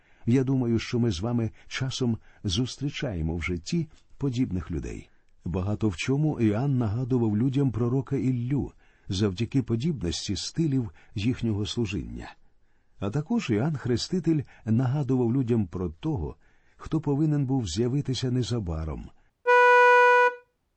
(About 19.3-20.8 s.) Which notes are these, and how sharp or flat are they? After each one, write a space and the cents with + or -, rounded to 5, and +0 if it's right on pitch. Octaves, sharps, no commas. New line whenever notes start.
B4 -10